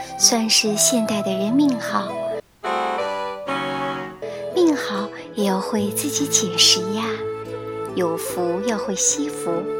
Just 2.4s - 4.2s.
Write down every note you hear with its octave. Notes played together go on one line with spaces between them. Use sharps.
G3 A3 C4 E4 F#4 G#4
G2 B4 D5
D#2 C#3 F#3 C#4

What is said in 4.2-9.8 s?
命好也要会自己捡拾呀。有福要会惜福，